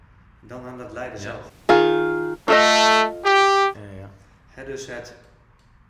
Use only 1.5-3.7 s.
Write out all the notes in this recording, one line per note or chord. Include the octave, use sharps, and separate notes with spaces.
D#3 F4 G#4
A3 F4 A4 D#5
G4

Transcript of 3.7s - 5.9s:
Ja, ja, ja. Hè, dus het,